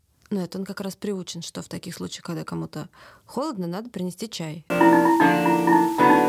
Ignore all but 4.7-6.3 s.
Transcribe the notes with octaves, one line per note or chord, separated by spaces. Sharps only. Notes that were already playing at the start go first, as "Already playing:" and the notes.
Already playing: F2 C3 F3 A#3 D4
E4
D#4
E4
D3 F3 A#3 D4 D#4
E4
E4
D#4
D3 F#3 B3 E4
D#4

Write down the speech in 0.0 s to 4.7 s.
Ну, это он как раз приучен, что в таких случаях, когда кому-то холодно, надо принести чай.